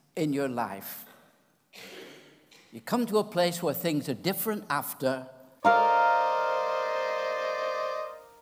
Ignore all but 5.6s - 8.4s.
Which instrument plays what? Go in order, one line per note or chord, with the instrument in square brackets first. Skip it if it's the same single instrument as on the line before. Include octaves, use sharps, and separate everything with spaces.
[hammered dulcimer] A#4 F5 A#5 [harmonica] C5 D5 D#5